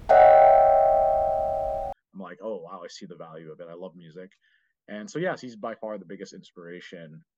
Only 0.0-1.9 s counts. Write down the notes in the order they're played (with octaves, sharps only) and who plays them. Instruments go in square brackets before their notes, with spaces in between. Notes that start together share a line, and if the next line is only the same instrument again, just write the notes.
[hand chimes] C#5 D#5 E5 F#5 G5